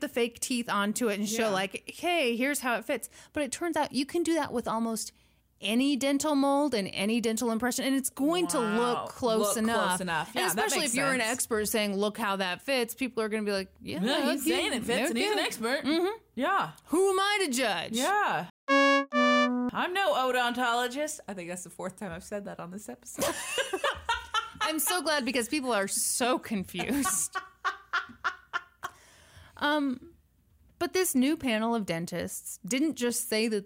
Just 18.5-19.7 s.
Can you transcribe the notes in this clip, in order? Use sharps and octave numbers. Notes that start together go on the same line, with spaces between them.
C#4 C#5
B3 D5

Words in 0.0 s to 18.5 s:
the fake teeth onto it and show Yeah. like, "Hey, here's how it fits." But it turns out you can do that with almost any dental mold and any dental impression, and it's going to look close Look close enough. enough. And Yeah, especially if you're an expert saying, "Look how that fits," people are going to be like, "Yeah, Yeah, he's saying it fits, and he's an expert. Mm-hmm. Yeah. Who am I to judge?" Yeah.